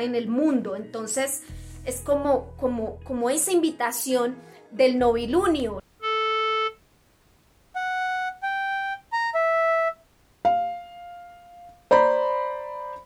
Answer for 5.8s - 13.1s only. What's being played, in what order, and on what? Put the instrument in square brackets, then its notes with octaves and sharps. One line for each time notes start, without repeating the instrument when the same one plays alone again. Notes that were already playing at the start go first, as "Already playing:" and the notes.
[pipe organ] A4
[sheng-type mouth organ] F#5
G5
A#5
E5
[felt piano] F5
C5 D5 A#5 B5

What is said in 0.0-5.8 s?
en el mundo. Entonces, es como, como, como esa invitación del novilunio,